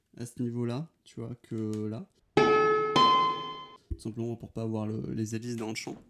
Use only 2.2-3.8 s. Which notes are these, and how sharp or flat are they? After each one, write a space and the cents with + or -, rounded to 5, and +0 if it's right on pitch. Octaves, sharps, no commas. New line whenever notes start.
A4 -40
C6 -20